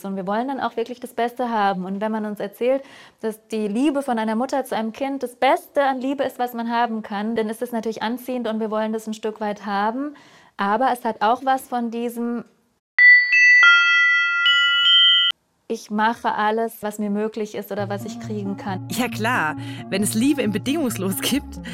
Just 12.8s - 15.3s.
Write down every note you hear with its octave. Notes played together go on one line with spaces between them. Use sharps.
B6
E7
F6
F#7
G7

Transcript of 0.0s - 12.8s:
Und wir wollen dann auch wirklich das Beste haben. Und wenn man uns erzählt, dass die Liebe von einer Mutter zu einem Kind das Beste an Liebe ist, was man haben kann, dann ist das natürlich anziehend und wir wollen das ein Stück weit haben. Aber es hat auch was von diesem,